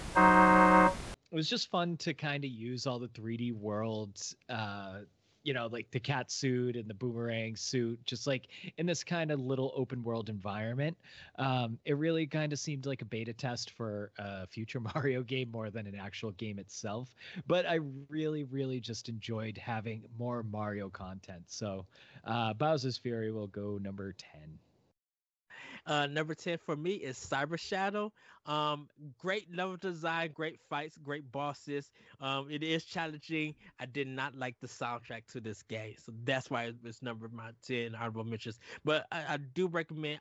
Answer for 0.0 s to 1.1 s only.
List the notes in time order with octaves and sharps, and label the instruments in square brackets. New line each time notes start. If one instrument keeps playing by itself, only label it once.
[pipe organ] F#3 D#4 C5